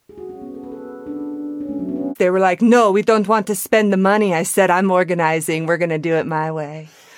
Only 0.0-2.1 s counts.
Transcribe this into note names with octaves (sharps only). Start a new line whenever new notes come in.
G#4
F#4
C#4
B3
A4
B4
A4
D4
C#4
A3
F#3
B3
C#4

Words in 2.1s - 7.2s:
They were like, no, we don't want to spend the money. I said, I'm organizing. We're going to do it my way.